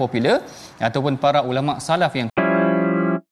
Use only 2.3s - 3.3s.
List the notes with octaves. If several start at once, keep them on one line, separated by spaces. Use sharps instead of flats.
F3 G3 C#4 E4